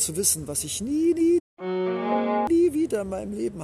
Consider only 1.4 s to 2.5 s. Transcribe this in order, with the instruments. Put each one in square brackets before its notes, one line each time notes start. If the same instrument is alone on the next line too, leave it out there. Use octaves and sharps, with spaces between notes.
[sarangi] F#3
[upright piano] A#3
[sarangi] G#3
[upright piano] C4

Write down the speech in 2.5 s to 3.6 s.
nie wieder in meinem Leben